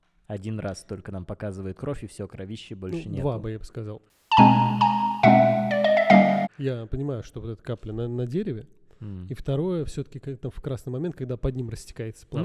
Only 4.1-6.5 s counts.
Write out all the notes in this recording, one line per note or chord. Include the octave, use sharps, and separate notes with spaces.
A5
B2 G#3 C4 G#5 A#5
G#5 A#5
B2 G#3 C4 E5 F#5
D5
D#5
E5
D3 G3 A#3 C#4 D#5 F5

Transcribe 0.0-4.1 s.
Один раз только нам показывает кровь, и все, кровищи больше Ну, нет. Два бы я бы сказал.